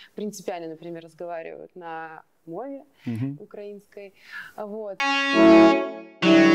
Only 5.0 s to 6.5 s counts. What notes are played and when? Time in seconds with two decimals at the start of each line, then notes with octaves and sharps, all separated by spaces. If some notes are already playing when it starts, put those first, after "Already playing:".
Already playing: C#4
5.34 F#3 A3 E4
6.23 D3 F#3 G3 E4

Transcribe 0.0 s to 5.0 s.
принципиально, например, разговаривают на мове угу. украинской, вот.